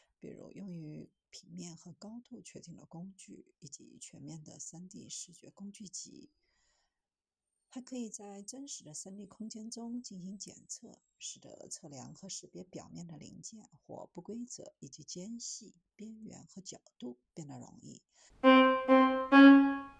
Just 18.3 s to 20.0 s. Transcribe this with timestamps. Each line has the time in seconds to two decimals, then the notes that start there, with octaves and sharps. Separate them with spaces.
18.44 C4
18.88 C4
19.32 C#4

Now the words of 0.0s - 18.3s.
比如用于平面和高度确定的工具，以及全面的 3D 视觉工具集。还可以在真实的 3D 空间中进行检测，使得测量和识别表面的零件或不规则以及间隙、边缘和角度变得容易。